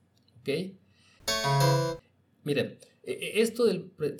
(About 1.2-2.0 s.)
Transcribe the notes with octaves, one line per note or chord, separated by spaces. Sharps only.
A3 C#5
C#3
E3 C5